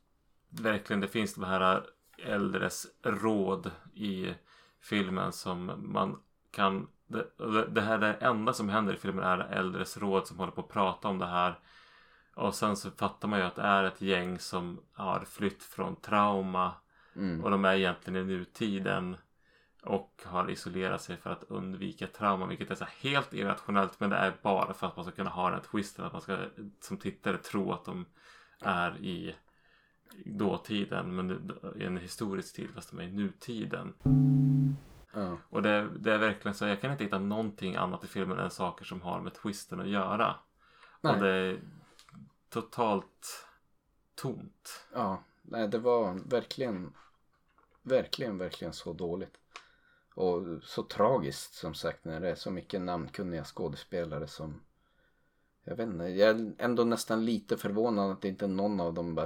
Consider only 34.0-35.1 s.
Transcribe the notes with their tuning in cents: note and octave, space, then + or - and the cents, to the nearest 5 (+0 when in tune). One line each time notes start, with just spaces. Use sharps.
D3 -35 C4 +0